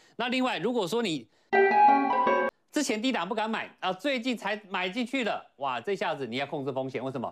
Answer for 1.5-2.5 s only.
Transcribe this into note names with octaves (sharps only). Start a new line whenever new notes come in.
G4 G5
G#5
C#4 G5
C5 B5
F#4 C5 C#5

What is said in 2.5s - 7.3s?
之前低档不敢买啊，最近才买进去的，哇，这下子你要控制风险，为什么？